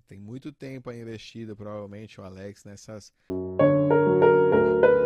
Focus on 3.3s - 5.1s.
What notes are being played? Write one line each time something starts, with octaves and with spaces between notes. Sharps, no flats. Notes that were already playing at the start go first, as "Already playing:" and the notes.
Already playing: F#2
D3 C#5
A#4
F#3
A#4
D2 A#4
B4